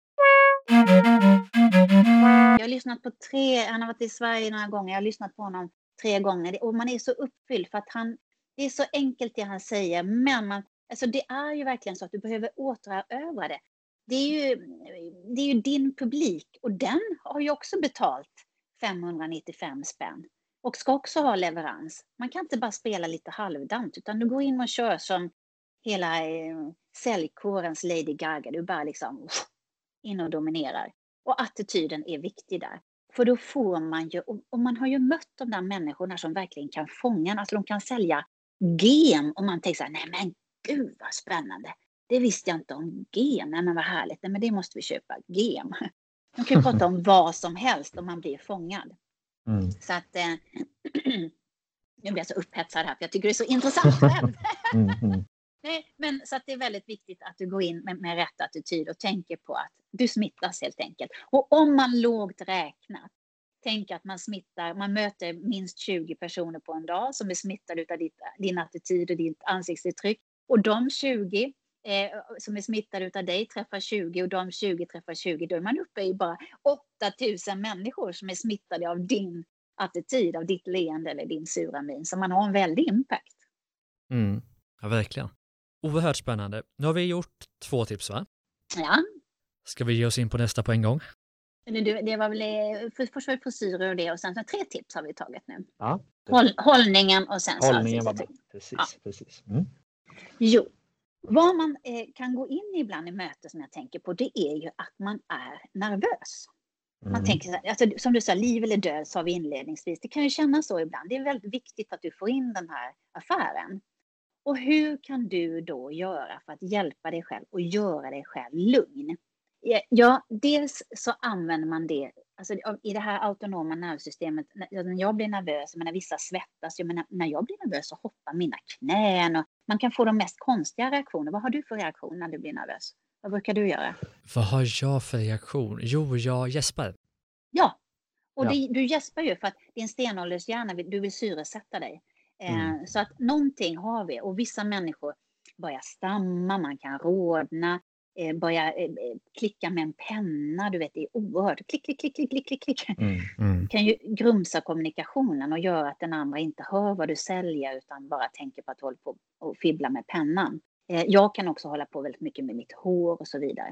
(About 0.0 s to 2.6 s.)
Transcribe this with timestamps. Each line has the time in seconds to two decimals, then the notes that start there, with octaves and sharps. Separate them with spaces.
0.19 C#5
0.69 A#3 A#4
0.87 F#3
1.04 A#3
1.20 G3
1.54 A#3
1.72 F#3
1.88 G3
2.04 A#3
2.22 B3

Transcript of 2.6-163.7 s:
Jag har lyssnat på tre, han har varit i Sverige några gånger, jag har lyssnat på honom tre gånger och man är så uppfylld för att han, det är så enkelt det han säger, men man, alltså det är ju verkligen så att du behöver återerövra det. Det är, ju, det är ju din publik och den har ju också betalt 595 spänn och ska också ha leverans. Man kan inte bara spela lite halvdant utan du går in och kör som hela eh, säljkårens Lady Gaga. Du bara liksom in och dominerar. Och attityden är viktig där. För då får man ju, och man har ju mött de där människorna som verkligen kan fånga en, alltså de kan sälja gem och man tänker så här, nej men gud vad spännande. Det visste jag inte om gem, nej men vad härligt, nej men det måste vi köpa, gem. De kan ju prata om vad som helst om man blir fångad. Mm. Så att, eh, nu blir jag så upphetsad här för jag tycker det är så intressant själv. mm. Nej, men så att det är väldigt viktigt att du går in med, med rätt attityd och tänker på att du smittas helt enkelt. Och om man lågt räknat tänker att man smittar, man möter minst 20 personer på en dag som är smittade av ditt, din attityd och ditt ansiktsuttryck. Och de 20 eh, som är smittade av dig träffar 20 och de 20 träffar 20. Då är man uppe i bara 8000 människor som är smittade av din attityd, av ditt leende eller din sura min. Så man har en väldig impact. Mm. Ja, verkligen. Oerhört spännande. Nu har vi gjort två tips va? Ja. Ska vi ge oss in på nästa på en gång? Det var väl, eh, först var det frisyrer och det och sen så tre tips har vi tagit nu. Ja, Håll, hållningen och sen Hållningen var bra. Precis, ja. precis. Mm. Jo, vad man eh, kan gå in i ibland i möten som jag tänker på, det är ju att man är nervös. Man mm. tänker så här, alltså, som du sa, liv eller död sa vi inledningsvis. Det kan ju kännas så ibland. Det är väldigt viktigt att du får in den här affären. Och hur kan du då göra för att hjälpa dig själv och göra dig själv lugn? Ja, dels så använder man det alltså, i det här autonoma nervsystemet. När jag blir nervös, jag menar, vissa svettas, jag menar, när jag blir nervös så hoppar mina knän och man kan få de mest konstiga reaktioner. Vad har du för reaktion när du blir nervös? Vad brukar du göra? Vad har jag för reaktion? Jo, jag gäspar. Ja, och ja. Det, du gäspar ju för att din stenåldershjärna, du vill syresätta dig. Mm. Eh, så att någonting har vi och vissa människor börjar stamma, man kan rodna, eh, börja eh, klicka med en penna, du vet det är oerhört. Klick, klick, klick, klick, klick, klick. Mm. Mm. kan ju grumsa kommunikationen och göra att den andra inte hör vad du säljer utan bara tänker på att hålla på och fibbla med pennan. Eh, jag kan också hålla på väldigt mycket med mitt hår och så vidare.